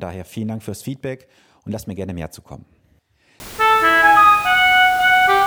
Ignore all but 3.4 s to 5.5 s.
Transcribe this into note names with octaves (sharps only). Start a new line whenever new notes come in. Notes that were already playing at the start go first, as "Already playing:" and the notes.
A4
E4
G#5
D#6
F#5
F#5
G4